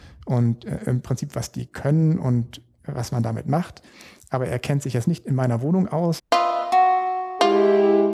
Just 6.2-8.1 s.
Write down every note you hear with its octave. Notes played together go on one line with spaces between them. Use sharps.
F4 B4 D#5 E5
F#4
G#3 E4 F4 G4